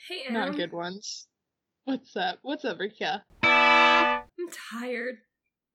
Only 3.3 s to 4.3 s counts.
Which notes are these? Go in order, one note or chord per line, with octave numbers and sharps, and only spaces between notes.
B3 E4 D5 A5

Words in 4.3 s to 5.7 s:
I'm tired.